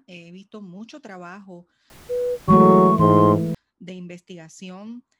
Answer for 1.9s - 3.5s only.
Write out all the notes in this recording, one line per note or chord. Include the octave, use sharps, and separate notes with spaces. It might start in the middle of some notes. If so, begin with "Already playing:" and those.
B4
E3 F#3 G#3 A3 C#6
G#2 E3 C6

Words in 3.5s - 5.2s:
de investigación.